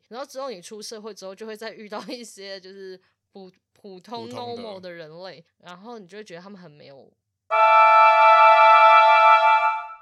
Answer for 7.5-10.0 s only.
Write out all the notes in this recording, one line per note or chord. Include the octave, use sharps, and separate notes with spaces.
E5 F5 A5 D6 E6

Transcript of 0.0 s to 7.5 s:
然后之后你出社会之后，就会再遇到一些就是普普通 normal 的人类，然后你就会觉得他们很没有。